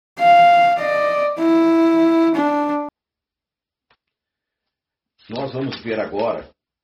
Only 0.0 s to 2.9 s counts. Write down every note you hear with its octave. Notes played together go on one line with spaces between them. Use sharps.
F5
D5 D#5
E4
D4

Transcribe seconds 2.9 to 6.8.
Nós vamos ver agora